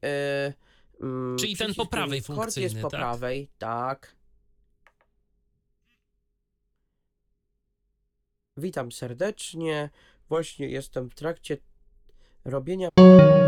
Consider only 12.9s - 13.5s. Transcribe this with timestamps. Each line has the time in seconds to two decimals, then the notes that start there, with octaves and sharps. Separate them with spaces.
12.98 F#3 C#5
13.19 D#3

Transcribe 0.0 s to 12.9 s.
Yy, mm, Czyli ten po prawej rekord funkcyjny, jest po tak? prawej, tak. Witam serdecznie. Właśnie jestem w trakcie robienia